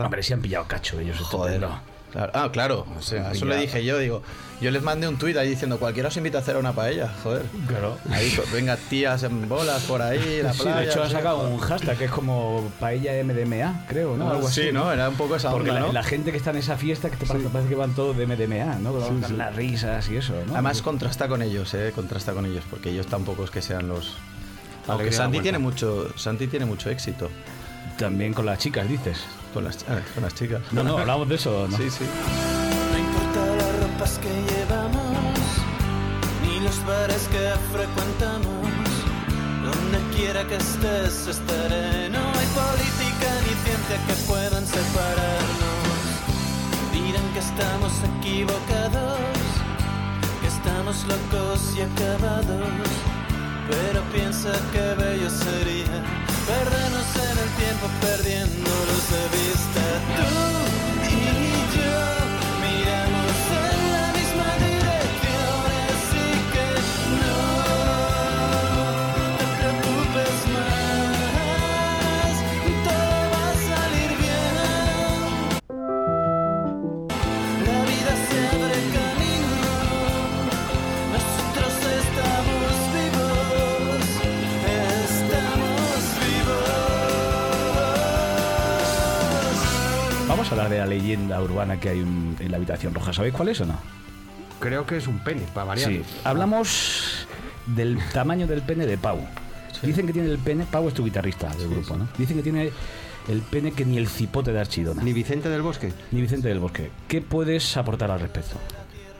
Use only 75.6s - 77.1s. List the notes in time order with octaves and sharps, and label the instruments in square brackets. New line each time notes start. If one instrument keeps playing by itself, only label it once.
[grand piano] C4
[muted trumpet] E5
[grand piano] G4
E2
E2
G3
D4
E3